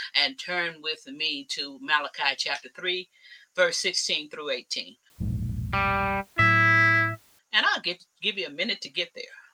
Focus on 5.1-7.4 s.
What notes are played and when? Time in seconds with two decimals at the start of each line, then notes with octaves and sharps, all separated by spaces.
5.20 E1 A#1 G#2
5.73 G3
6.39 A2 F#3 E4 E5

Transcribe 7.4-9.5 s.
And I'll get, give you a minute to get there.